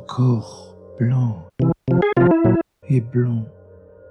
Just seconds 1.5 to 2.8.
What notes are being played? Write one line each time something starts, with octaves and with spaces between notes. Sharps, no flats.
C3 E3
C3 F3
G#4
C3 F3 F4
E4
A#2 F#3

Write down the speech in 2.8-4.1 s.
et blond,